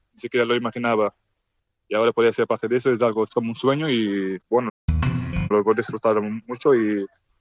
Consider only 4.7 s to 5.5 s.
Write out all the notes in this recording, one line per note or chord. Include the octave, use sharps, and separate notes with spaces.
D#2
B2 E3 B3 C4
F2
G1 F3